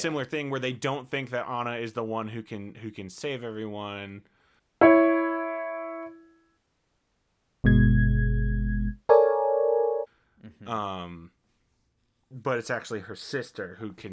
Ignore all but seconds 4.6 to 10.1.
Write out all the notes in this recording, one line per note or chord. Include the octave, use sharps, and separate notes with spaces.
E4 C#5
G1 B2 G#3 G#6
A4 A#4 C#5 D5 G#5